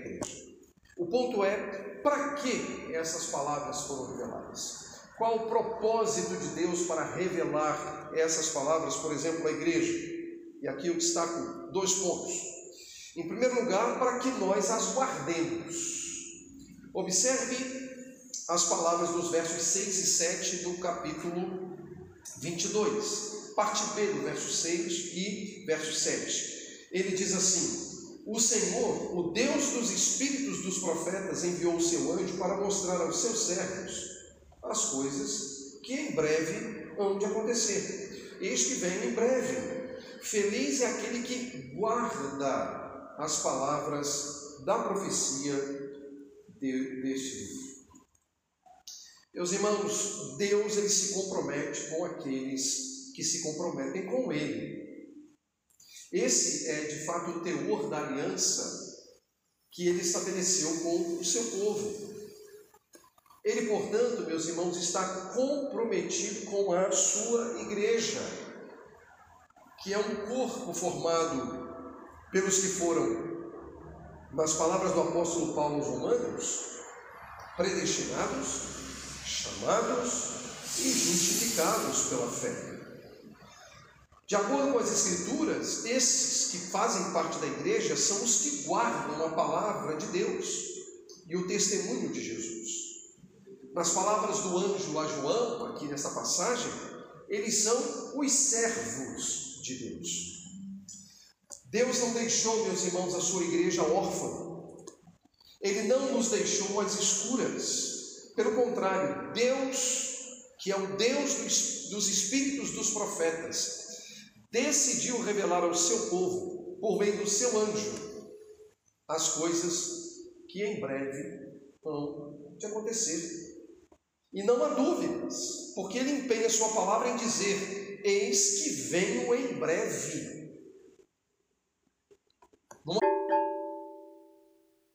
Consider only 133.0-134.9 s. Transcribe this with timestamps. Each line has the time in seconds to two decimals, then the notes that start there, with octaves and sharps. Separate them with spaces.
133.02 E4 F#4 G4 D5 A5
133.29 E4 D5 A5 B5